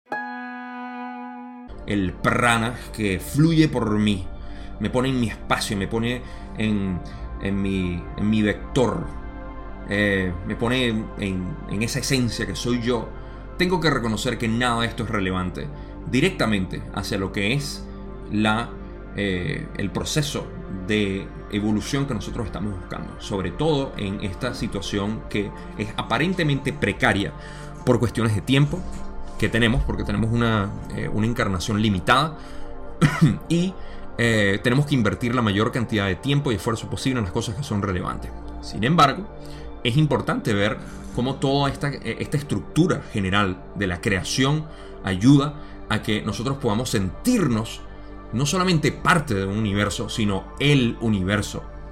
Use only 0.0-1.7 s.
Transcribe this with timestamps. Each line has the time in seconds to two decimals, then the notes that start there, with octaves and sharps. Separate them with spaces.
0.12 B3 G#5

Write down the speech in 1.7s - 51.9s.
el prana que fluye por mí, me pone en mi espacio, me pone en, en, mi, en mi vector, eh, me pone en, en esa esencia que soy yo, tengo que reconocer que nada de esto es relevante directamente hacia lo que es la, eh, el proceso de evolución que nosotros estamos buscando, sobre todo en esta situación que es aparentemente precaria por cuestiones de tiempo que tenemos, porque tenemos una, eh, una encarnación limitada y eh, tenemos que invertir la mayor cantidad de tiempo y esfuerzo posible en las cosas que son relevantes. Sin embargo, es importante ver cómo toda esta, esta estructura general de la creación ayuda a que nosotros podamos sentirnos no solamente parte de un universo, sino el universo,